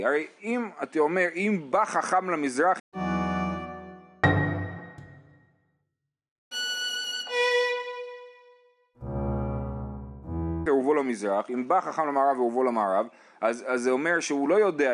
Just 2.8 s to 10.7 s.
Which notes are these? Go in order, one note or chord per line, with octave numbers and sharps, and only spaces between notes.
E2 E3 F#3 D#4 F#4 D5
G2 D3 F3 A#6
F#6
B4
C#2 B2
E2